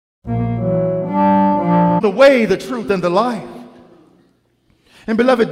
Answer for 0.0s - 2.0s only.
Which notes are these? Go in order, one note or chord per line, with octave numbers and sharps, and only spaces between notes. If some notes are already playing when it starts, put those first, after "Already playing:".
A#1 A#3
E3 F#3
G3 D4
F3 D4